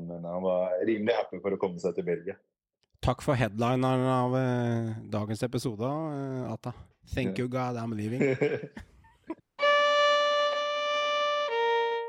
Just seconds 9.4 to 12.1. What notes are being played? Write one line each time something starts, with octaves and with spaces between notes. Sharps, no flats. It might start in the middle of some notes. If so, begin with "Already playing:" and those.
D5
D5
A#4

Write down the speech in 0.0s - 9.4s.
Men han var rimelig happy for å komme seg til Belgia. Takk for headlineren av eh, dagens episode, eh, Ata. Thank you God I'm leaving.